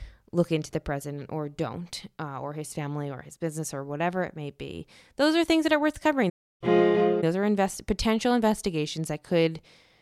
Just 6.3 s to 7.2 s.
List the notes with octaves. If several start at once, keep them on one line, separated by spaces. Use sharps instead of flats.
F3 G#3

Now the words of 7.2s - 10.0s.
Those are invest- potential investigations that could